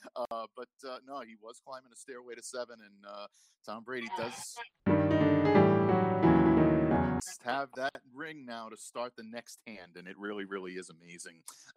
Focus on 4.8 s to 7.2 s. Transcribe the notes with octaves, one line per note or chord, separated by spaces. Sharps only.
G2 D#3 G3
D#4
D3 D4
G#4
A2 E3 G3 G4
F#3 F#4
D#2 C#3 E3 F#3 E4
E4
D#3 D#4
E2 C#3 F#3 C#4